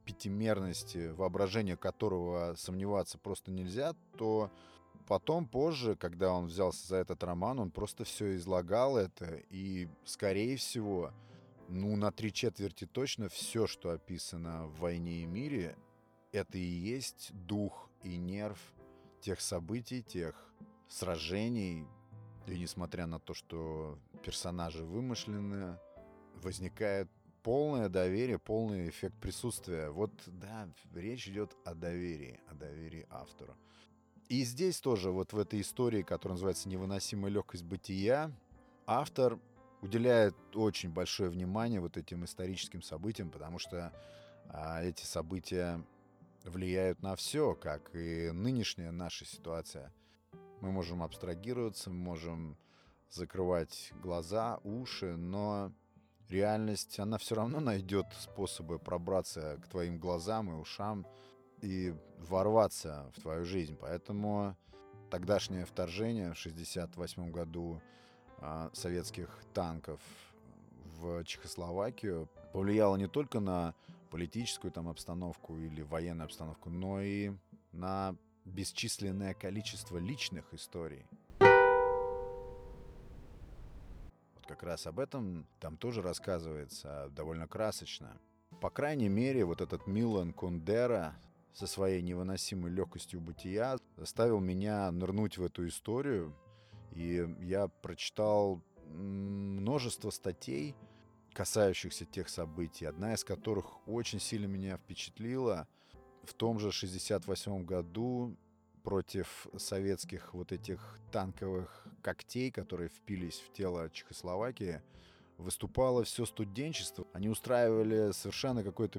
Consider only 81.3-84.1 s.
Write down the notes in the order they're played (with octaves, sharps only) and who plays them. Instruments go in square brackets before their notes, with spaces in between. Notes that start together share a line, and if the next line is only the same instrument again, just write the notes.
[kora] G4 A#4 B4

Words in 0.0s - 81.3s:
пятимерности воображения которого сомневаться просто нельзя, то потом, позже, когда он взялся за этот роман, он просто все излагал это, и, скорее всего, ну, на три четверти точно все, что описано в «Войне и мире», это и есть дух и нерв тех событий, тех сражений, и несмотря на то, что персонажи вымышленные, возникает полное доверие, полный эффект присутствия. Вот, да, речь идет о доверии, о доверии автору. И здесь тоже, вот в этой истории, которая называется «Невыносимая легкость бытия», автор уделяет очень большое внимание вот этим историческим событиям, потому что а, эти события влияют на все, как и нынешняя наша ситуация. Мы можем абстрагироваться, можем закрывать глаза, уши, но реальность, она все равно найдет способы пробраться к твоим глазам и ушам и ворваться в твою жизнь. Поэтому тогдашнее вторжение в 1968 году э, советских танков в Чехословакию повлияло не только на политическую там обстановку или военную обстановку, но и на бесчисленное количество личных историй.